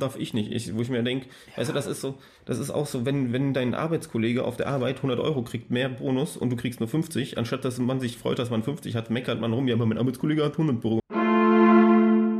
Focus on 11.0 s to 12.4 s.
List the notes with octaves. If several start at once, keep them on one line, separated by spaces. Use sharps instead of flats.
A3 F4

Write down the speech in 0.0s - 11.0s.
darf ich nicht? Ich, wo ich mir denke, ja. weißt du, das ist so, das ist auch so, wenn, wenn dein Arbeitskollege auf der Arbeit 100 Euro kriegt, mehr Bonus und du kriegst nur 50, anstatt dass man sich freut, dass man 50 hat, meckert man rum, ja, aber mein Arbeitskollege hat 100 Euro